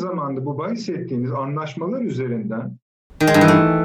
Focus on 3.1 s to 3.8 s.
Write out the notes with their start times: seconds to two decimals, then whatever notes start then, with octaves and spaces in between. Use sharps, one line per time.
3.20 D#3
3.27 G#3
3.34 G2
3.41 E3
3.48 A3